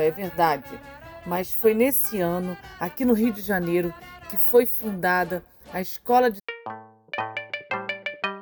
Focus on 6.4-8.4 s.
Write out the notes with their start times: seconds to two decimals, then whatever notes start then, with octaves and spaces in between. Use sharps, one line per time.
6.49 A#4
6.66 A2 A3
7.13 D5
7.18 A2 A3 D#5
7.37 D5
7.54 D5
7.71 A2 G3 C5
7.89 D5
8.06 D5
8.24 G3 D#5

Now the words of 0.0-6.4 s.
é verdade, mas foi nesse ano, aqui no Rio de Janeiro, que foi fundada a Escola de